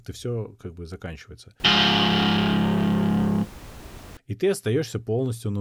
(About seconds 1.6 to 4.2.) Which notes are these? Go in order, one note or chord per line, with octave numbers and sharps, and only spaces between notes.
G#2 F3